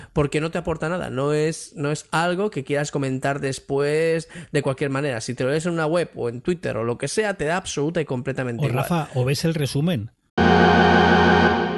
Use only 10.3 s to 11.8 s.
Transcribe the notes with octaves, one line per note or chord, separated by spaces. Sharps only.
F2 G#3 A#3 F#4 G5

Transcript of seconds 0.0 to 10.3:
porque no te aporta nada, no es, no es algo que quieras comentar después de cualquier manera. Si te lo ves en una web o en Twitter o lo que sea, te da absoluta y completamente o igual. Rafa, o ves el resumen.